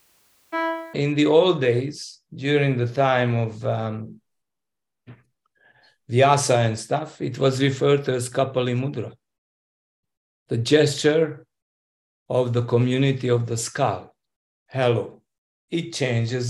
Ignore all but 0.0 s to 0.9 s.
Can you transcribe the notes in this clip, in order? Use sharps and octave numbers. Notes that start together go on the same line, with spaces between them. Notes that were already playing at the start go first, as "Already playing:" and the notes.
E4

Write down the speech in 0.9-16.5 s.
In the old days, during the time of um, Vyasa and stuff, it was referred to as Kapali Mudra, the gesture of the community of the skull. Hello. It changes